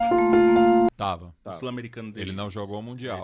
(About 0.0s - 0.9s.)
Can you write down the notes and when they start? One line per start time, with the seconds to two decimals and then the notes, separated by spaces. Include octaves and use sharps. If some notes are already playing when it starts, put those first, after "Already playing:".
Already playing: A#3 F5
0.11 F4
0.18 A3
0.33 F4
0.48 A#3
0.56 F5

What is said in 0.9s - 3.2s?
Tava. O Sul-Americano dele. Ele não jogou o Mundial.